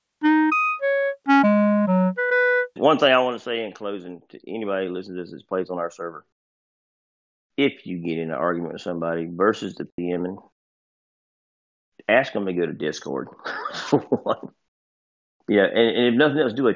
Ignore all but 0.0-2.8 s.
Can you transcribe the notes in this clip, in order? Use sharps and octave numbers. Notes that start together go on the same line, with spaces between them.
D#4
D#6
C#5
C#4
G#3
F#3
B4
B4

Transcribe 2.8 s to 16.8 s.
one thing I want to say in closing to anybody who listens to this that plays on our server. If you get in an argument with somebody versus the PMing, ask them to go to Discord. Yeah, and, and if nothing else, do a